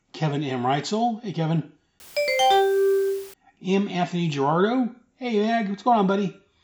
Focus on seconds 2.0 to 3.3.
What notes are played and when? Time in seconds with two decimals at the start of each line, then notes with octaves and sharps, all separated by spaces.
2.17 D5
2.28 C5
2.39 G5
2.50 G4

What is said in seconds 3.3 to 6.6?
M. Anthony Gerardo. Hey, Mag. What's going on, buddy?